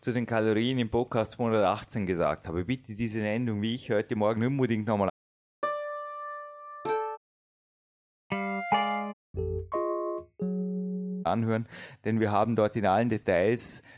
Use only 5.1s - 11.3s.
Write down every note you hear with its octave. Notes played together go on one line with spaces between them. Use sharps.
D5
A4 G5
G3 F5
G#3 D5 G#5
A1 F2 G4 A4
F4 G#4 D#5 C6 C#6
F#3 G#4